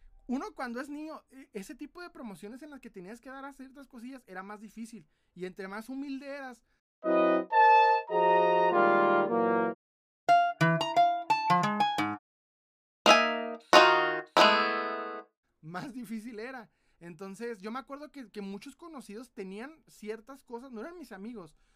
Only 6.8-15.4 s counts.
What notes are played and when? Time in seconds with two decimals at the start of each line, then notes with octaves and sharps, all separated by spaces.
7.05 F#3 C4 E4 B4 D#5
7.53 A#4 C5 D#5 A5
8.10 F3 F#4 G#4 D#5 A#5
8.72 D#3 G3 G#3 A#3 F4
9.29 A#2 E3 F#3 A#3
10.29 F5
10.61 E3
10.81 A#5
10.96 F5
11.30 A5
11.50 F3
11.63 G#3
11.80 G#5
11.98 G#2
13.06 A#3 D#4 E5 G#5
13.73 D#3 D#4 F4 F#4
14.37 G#3 A3 B3 C4 E4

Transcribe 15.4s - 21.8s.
más difícil era. Entonces, yo me acuerdo que, muchos conocidos tenían ciertas cosas, no eran mis amigos,